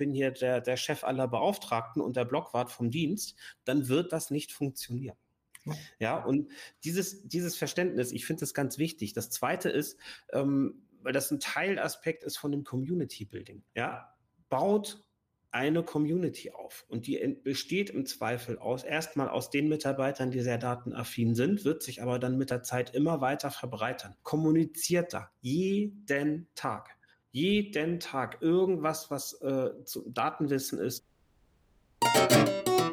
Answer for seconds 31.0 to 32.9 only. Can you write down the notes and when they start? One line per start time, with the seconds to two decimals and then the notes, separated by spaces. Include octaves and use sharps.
32.02 F5 A#5
32.14 F#2 C3 F#3 A4 D#5 G5
32.30 A2 D3 E3 G3 D#4 F4
32.46 G3
32.66 F#4
32.78 E3